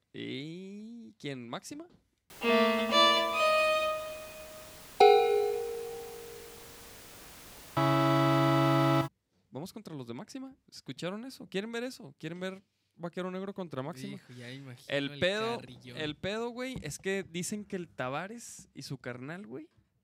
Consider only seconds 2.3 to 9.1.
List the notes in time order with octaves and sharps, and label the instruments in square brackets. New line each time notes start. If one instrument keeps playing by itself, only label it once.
[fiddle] A3 A#3
E4 D5
D#5 D#6
[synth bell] G#4 A#4 F#5 G5
[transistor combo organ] C#3 E4